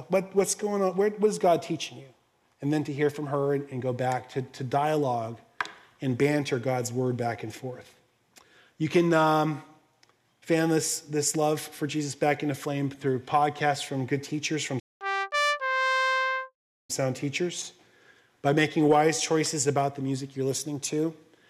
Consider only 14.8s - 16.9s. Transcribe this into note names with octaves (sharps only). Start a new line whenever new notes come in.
G4
D5
C5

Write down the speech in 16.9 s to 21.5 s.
sound teachers, by making wise choices about the music you're listening to.